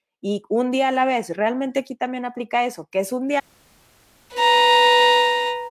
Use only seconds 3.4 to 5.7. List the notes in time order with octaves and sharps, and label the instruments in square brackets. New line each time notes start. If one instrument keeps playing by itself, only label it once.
[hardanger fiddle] B4 A#5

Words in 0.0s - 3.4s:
y un día a la vez, realmente aquí también aplica eso, que es un día